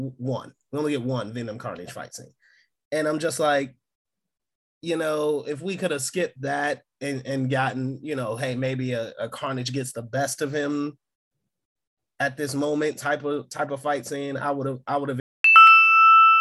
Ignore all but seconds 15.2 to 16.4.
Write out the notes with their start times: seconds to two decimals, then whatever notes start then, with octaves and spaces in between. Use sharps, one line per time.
15.44 E7
15.56 E6
15.67 E7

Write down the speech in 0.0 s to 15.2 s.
one. We only get one Venom Carnage fight scene. And I'm just like you know if we could have skipped that and and gotten you know hey maybe a, a Carnage gets the best of him at this moment type of type of fight scene i would have i would have